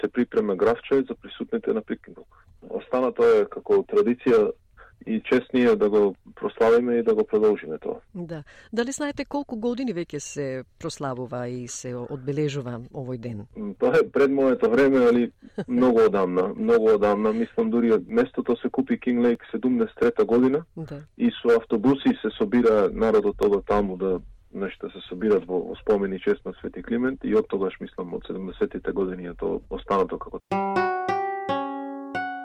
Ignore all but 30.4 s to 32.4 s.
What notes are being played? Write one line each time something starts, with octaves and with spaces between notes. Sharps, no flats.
G3
F#4
G4
C#4
F#5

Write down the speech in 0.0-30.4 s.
се припреме графче за присутните на пикникот. Останато е како традиција и чест ние да го прославиме и да го продолжиме тоа. Да. Дали знаете колку години веќе се прославува и се одбележува овој ден? Тоа е пред моето време, али многу одамна, многу одамна. Мислам дури местото се купи Кинг Лейк 73 година да. и со автобуси се собира народот тоа таму да нешто се собират во, во спомени чест на Свети Климент и од тогаш мислам од 70-тите години е тоа останато како